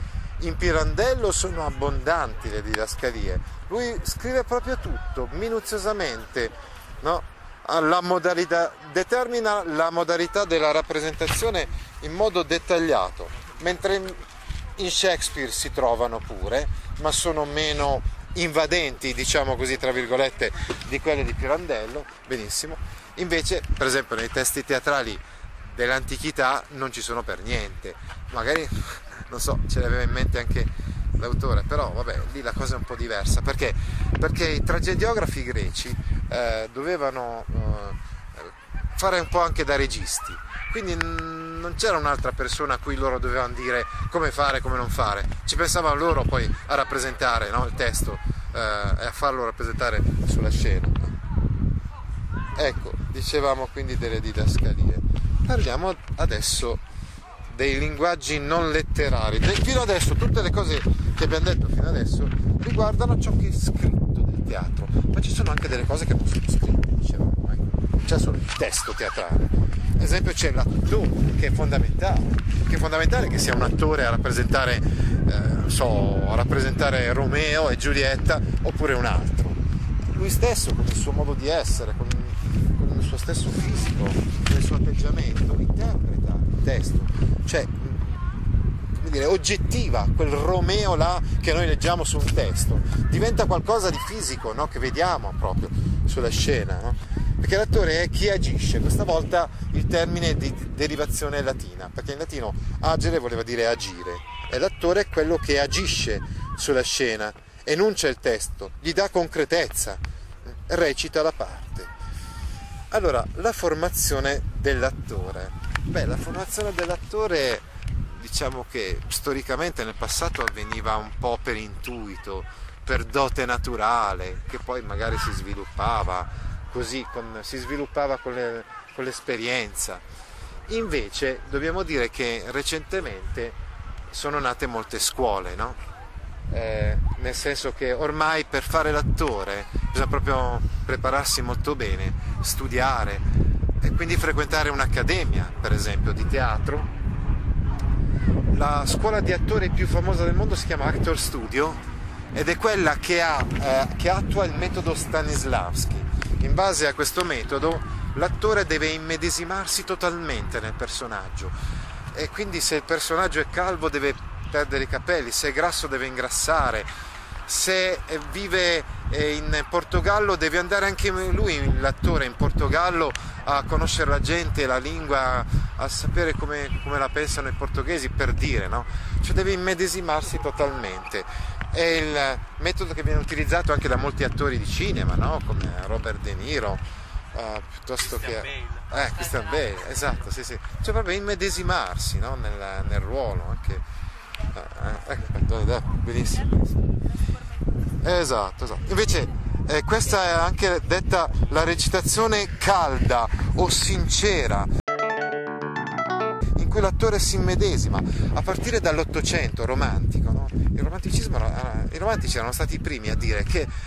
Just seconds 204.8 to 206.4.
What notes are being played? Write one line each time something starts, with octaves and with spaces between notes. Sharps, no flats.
D3 E5
A3 E5
A5
D3 F#5
D3
D2
D2
B1 A5
B1 A5
E5
B1 F#4
A3 A4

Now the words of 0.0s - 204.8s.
In Pirandello sono abbondanti le didascalie, lui scrive proprio tutto, minuziosamente, no? la modalità, determina la modalità della rappresentazione in modo dettagliato, mentre in Shakespeare si trovano pure, ma sono meno invadenti, diciamo così, tra virgolette, di quelle di Pirandello, benissimo. Invece, per esempio, nei testi teatrali dell'antichità non ci sono per niente. Magari, non so, ce l'aveva in mente anche l'autore, però vabbè, lì la cosa è un po' diversa. Perché? Perché i tragediografi greci eh, dovevano eh, fare un po' anche da registi. Quindi non c'era un'altra persona a cui loro dovevano dire come fare, come non fare, ci pensavano loro poi a rappresentare no, il testo eh, e a farlo rappresentare sulla scena. Ecco, dicevamo quindi delle didascalie. Parliamo adesso dei linguaggi non letterari. Fino adesso tutte le cose che abbiamo detto fino adesso riguardano ciò che è scritto del teatro, ma ci sono anche delle cose che non sono scritte, dicevamo, ecco. c'è solo il testo teatrale ad esempio c'è l'attore che è fondamentale, che è fondamentale che sia un attore a rappresentare, eh, so, a rappresentare Romeo e Giulietta oppure un altro. Lui stesso con il suo modo di essere, con, suo stesso fisico, il suo atteggiamento, interpreta il testo, cioè come dire, oggettiva quel Romeo là che noi leggiamo su un testo, diventa qualcosa di fisico no? che vediamo proprio sulla scena. No? perché l'attore è chi agisce, questa volta il termine è di derivazione latina, perché in latino agere voleva dire agire, e l'attore è quello che agisce sulla scena, enuncia il testo, gli dà concretezza, recita la parte. Allora, la formazione dell'attore. Beh, la formazione dell'attore diciamo che storicamente nel passato avveniva un po' per intuito, per dote naturale, che poi magari si sviluppava così con, si sviluppava con, le, con l'esperienza. Invece dobbiamo dire che recentemente sono nate molte scuole, no? Eh, nel senso che ormai per fare l'attore bisogna proprio prepararsi molto bene, studiare e quindi frequentare un'accademia, per esempio, di teatro. La scuola di attori più famosa del mondo si chiama Actor Studio ed è quella che, ha, eh, che attua il metodo Stanislavski. In base a questo metodo l'attore deve immedesimarsi totalmente nel personaggio e quindi se il personaggio è calvo deve perdere i capelli, se è grasso deve ingrassare, se vive eh, in Portogallo deve andare anche lui, l'attore in Portogallo, a conoscere la gente, la lingua, a sapere come, come la pensano i portoghesi per dire, no? Cioè deve immedesimarsi totalmente. È il metodo che viene utilizzato anche da molti attori di cinema, no? Come Robert De Niro, uh, piuttosto Christian che... Bale. Eh, Christian Bale, esatto, sì, sì. Cioè proprio immedesimarsi no? nel, nel ruolo anche. Eh, ecco, benissimo. benissimo. Esatto, esatto. Invece eh, questa è anche detta la recitazione calda o sincera,